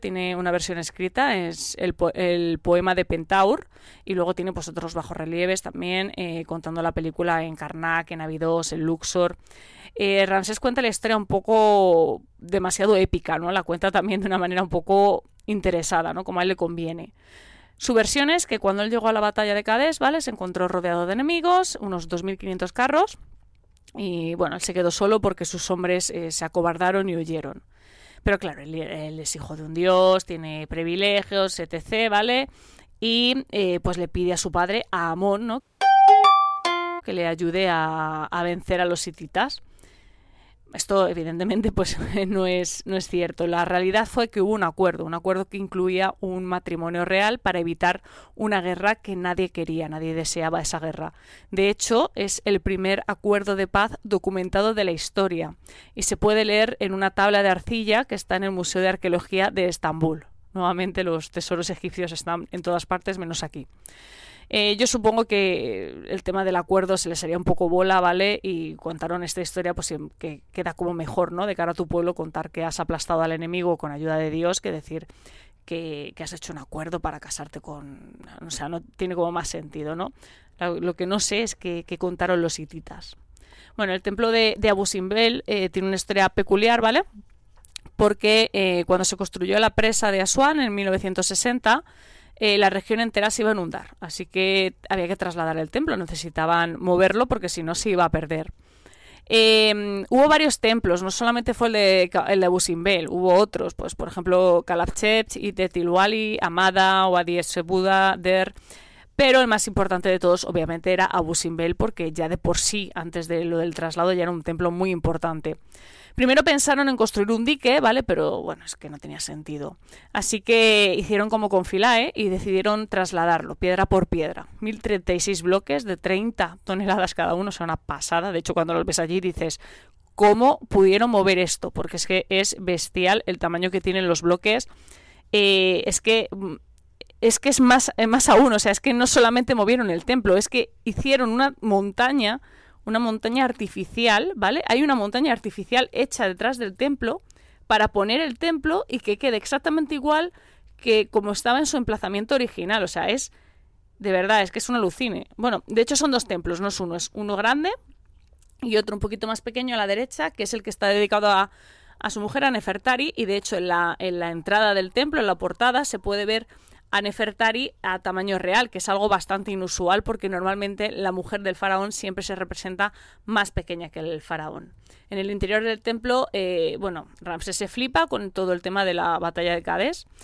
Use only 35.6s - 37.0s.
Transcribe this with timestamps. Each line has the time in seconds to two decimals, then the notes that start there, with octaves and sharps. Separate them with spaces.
35.81 G5
36.08 G#4
36.24 D6
36.65 F4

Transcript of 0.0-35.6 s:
Tiene una versión escrita, es el, poema de Pentaur, y luego tiene pues, otros bajorrelieves también, contando la película en Karnak, en Abidos, en Luxor. Ramsés cuenta la historia un poco demasiado épica, ¿no? La cuenta también de una manera un poco interesada, ¿no? Como a él le conviene. Su versión es que cuando él llegó a la batalla de Cádiz, ¿vale? Se encontró rodeado de enemigos, unos 2.500 carros, y bueno, él se quedó solo porque sus hombres eh, se acobardaron y huyeron. Pero claro, él, es hijo de un dios, tiene privilegios, etc., ¿vale? Y eh, pues le pide a su padre, a Amón, ¿no?